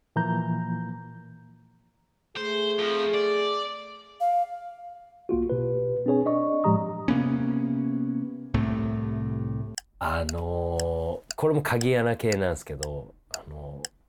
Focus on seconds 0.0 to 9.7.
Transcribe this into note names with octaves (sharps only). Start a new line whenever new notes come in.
A#2 E3 F3 A#3 A#5 G6
A3 G#4 C5
F2 F3
D5
F5
B1 A#3 F4 F#4
B2 G4 B4
C4 D4 G#4 C#5 G#5
D4 D5 D#5 C#6
A2 F3 G#3 G4 A#5 D#6
C3 A#3 B3 C#4
C2 A2 C3 A3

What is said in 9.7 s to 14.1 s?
あのーこれも鍵穴系なんですけどあのー